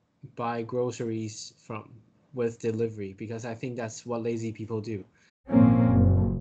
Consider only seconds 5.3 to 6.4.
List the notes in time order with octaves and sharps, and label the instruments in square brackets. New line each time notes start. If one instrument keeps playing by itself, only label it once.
[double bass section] G#1 A#2 F3 A#3 C4 C#4
F#1